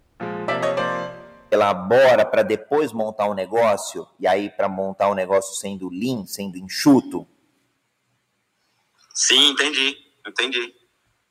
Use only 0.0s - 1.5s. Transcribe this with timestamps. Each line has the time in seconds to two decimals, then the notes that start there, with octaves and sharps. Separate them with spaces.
0.20 A#2 F3 G#3
0.48 C3 F3 A#3 D5 E5
0.62 C#5 D#5
0.77 C3 F3 A#3 C5 D5